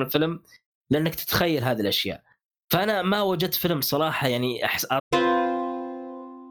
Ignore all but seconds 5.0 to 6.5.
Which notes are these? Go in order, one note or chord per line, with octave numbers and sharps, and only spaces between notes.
C4 F4 B4 C5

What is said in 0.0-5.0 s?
الفيلم لأنك تتخيل هذه الأشياء. فأنا ما وجدت فيلم صراحة يعني